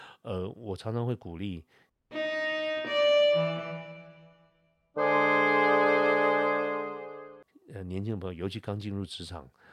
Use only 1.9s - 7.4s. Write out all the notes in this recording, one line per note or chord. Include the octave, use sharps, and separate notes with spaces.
D#4
D5
E3
D3 G#3 D4 G#4 C5